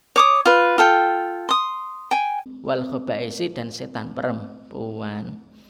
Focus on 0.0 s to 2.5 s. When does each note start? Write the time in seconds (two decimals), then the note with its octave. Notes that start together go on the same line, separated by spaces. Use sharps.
0.16 C#5 D6 D#6
0.46 F4 B4
0.78 F4 A4 G5
1.49 C6 D#6
2.11 G5 G#5